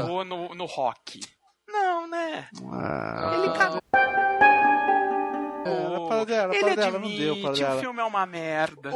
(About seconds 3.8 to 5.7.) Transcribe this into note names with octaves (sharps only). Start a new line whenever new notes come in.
C5 G5
G4
D4 G#5
D4
G4
D4
D4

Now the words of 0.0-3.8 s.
errou no, no rock. Não, né? Ah, ele para cagou.